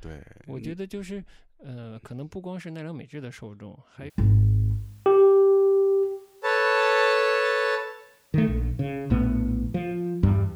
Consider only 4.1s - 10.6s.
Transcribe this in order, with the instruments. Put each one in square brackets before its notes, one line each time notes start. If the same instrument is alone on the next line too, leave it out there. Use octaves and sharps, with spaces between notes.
[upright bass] G#1
[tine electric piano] G4
[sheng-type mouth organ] A4 B4 C#5 A5
[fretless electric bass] D#3 A3
A#1
C#3
A#1 A2 B3
F3
E2 G2 G3